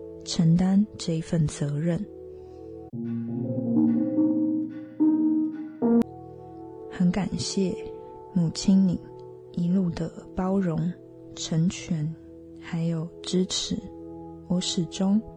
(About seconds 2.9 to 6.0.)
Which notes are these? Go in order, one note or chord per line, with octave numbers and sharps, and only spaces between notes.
A#2
A#2
C3
C4
C4
A#3
D#4
C4
D#4
D#4
A#3